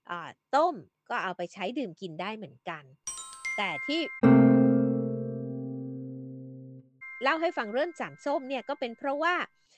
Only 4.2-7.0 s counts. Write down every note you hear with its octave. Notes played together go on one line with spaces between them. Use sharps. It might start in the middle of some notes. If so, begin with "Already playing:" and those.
C3 A3 A#3 C4